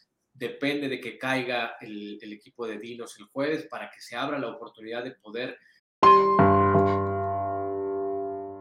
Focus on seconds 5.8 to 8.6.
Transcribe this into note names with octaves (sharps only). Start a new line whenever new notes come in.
G3 C6
G2
G2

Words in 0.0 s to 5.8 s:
Depende de que caiga el, el equipo de Dinos el jueves para que se abra la oportunidad de poder